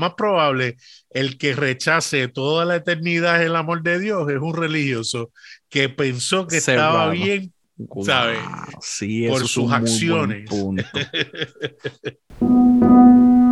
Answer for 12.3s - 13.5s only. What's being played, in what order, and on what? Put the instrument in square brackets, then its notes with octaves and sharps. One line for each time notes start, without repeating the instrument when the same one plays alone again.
[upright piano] B3
B3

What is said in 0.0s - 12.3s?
más probable, el que rechace toda la eternidad el amor de Dios es un religioso que pensó que estaba bien. Sí, Por sus acciones. punto.